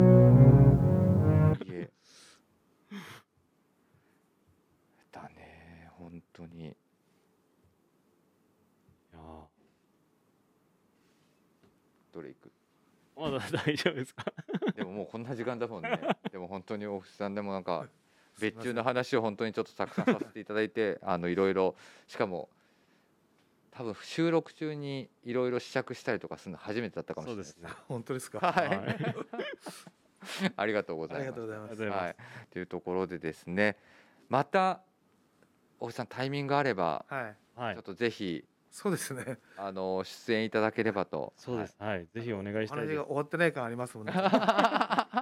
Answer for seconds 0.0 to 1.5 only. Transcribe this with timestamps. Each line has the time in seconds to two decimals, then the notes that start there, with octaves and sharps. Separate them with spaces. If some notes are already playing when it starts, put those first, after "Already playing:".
Already playing: B1 B2 F#3
0.35 C#3
0.79 G#1 F#2 C#3 F#3
1.22 D#3